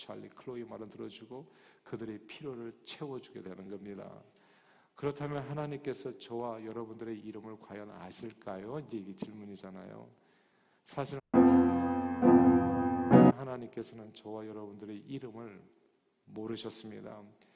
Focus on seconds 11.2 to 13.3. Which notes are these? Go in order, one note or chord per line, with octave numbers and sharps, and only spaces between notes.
F2 F3 B3
F2 F3 B3
C#3 F#3 B3 D#4